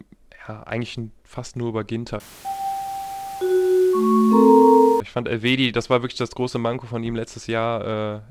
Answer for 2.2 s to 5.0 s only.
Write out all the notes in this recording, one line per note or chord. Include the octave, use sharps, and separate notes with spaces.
G5
F#4
A3 C#6
C4 A4 A#4 A#5